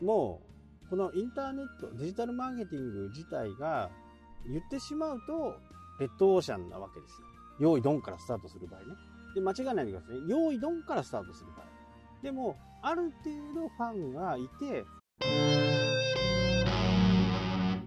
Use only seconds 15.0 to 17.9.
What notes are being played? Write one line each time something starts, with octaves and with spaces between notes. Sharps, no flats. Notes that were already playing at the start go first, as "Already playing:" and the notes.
A#2 D3 C5
A1 F#3 C5
C#2 F#2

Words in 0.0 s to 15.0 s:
もう、このインターネット、デジタルマーケティング自体が言ってしまうと、レッドオーシャンなわけですよ。用意ドンからスタートする場合ね。で、間違いないでくださいね。用意ドンからスタートする場合。でも、ある程度ファンがいて、